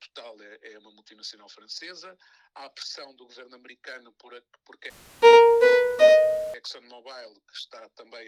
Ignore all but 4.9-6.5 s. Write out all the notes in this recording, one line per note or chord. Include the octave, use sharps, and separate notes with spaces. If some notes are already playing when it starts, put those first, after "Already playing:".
A#4
B4
D#5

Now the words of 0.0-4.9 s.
Total é, é, uma multinacional francesa, há a pressão do governo americano por a, porque